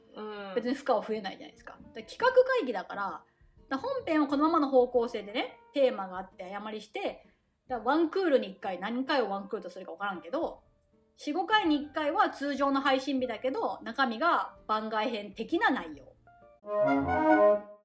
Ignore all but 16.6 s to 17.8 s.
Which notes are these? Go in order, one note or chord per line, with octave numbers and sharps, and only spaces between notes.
G#3
C#3 F5
F2
F#5
D#4
G#3 F#5